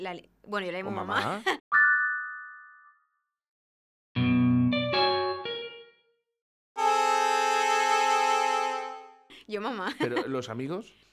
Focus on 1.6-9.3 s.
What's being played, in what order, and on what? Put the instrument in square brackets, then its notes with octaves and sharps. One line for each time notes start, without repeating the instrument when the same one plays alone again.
[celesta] D6 D#6 F6 F#6 A6 A#6
[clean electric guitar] F#2 B2
D5
F#4 C#5 G#5
A#4
[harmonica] C4 G#4 A4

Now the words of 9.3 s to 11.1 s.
yo mamá. Pero los amigos,